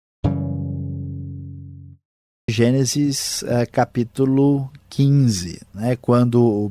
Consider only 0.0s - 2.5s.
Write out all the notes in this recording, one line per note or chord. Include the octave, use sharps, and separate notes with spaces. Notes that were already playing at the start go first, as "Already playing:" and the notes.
F#2 C#3 E3 G3